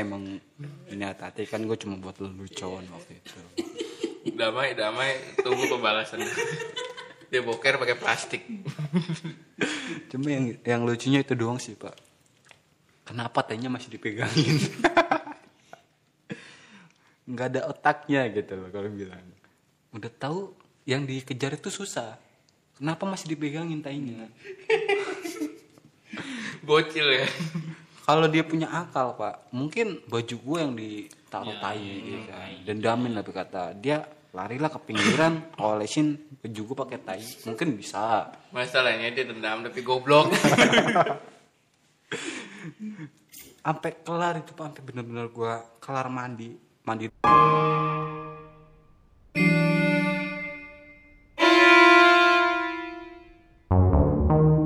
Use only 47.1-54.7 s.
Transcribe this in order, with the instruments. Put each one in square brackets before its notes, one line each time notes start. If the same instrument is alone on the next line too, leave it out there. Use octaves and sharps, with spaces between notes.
[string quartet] D#3 [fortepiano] G#5 C6 [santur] D6
[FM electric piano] E3 F#3 [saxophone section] D4 [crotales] C7 D#7
[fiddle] E4 F4
[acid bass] F#2
D2
D#3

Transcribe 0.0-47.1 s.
emang ini hati kan gue cuma buat lelucon waktu itu. Damai, damai, tunggu pembalasan. Dia boker pakai plastik. Cuma yang yang lucunya itu doang sih pak. Kenapa tehnya masih dipegangin? Nggak ada otaknya gitu loh kalau bilang. Udah tahu yang dikejar itu susah. Kenapa masih dipegangin tainya? Bocil ya. Kalau dia punya akal pak, mungkin baju gue yang ditaruh Ya, tai gitu kan. Dendamin lah berkata. Dia larilah ke pinggiran, olesin baju gue pakai tai. Mungkin bisa. Masalahnya dia dendam tapi goblok. sampai kelar itu pak sampai bener-bener gua kelar mandi mandi